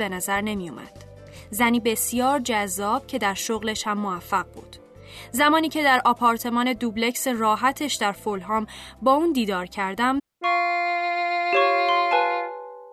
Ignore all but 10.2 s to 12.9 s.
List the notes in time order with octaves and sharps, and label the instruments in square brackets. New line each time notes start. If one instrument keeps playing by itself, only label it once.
[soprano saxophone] F4 [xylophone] C#6
[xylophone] G4 C#5 C#6
C6
B4 G#5 A5